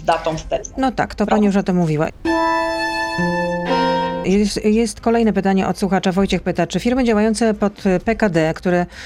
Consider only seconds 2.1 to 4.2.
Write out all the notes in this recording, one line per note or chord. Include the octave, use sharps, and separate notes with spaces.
E4 A5
F3
C4 A#4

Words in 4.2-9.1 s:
Jest, jest, kolejne pytanie od słuchacza. Wojciech pyta, czy firmy działające pod PKD, które